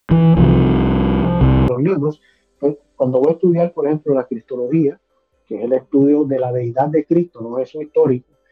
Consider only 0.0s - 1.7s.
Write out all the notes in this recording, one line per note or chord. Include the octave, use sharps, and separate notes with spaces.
E3
C2 C3 F3
C2 C3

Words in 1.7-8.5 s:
los libros, pues, cuando voy a estudiar, por ejemplo, la cristología, que es el estudio de la deidad de Cristo, no eso histórico,